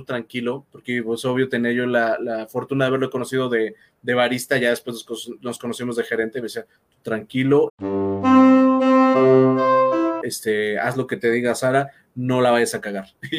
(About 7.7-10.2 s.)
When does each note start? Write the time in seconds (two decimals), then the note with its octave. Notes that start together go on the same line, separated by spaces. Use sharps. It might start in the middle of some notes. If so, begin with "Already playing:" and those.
7.80 G2
8.23 C4
8.80 C4
9.13 C3
9.57 C5
9.90 E4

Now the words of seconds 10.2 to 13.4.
este, haz lo que te diga Sara, no la vayas a cagar. Y